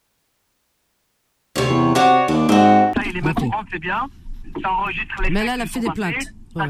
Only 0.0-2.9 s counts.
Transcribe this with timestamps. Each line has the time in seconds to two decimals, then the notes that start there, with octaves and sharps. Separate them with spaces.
1.56 D2 C3 C#5
1.69 E2
1.95 C3 D4 F#4 C#5
2.28 D#2 D4
2.49 G#2 C4 F#4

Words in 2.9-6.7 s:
Ça y est, les mains Ok. courantes, c'est bien. Ça enregistre les Mais là, elle a fait des plaintes. Ça Ouais.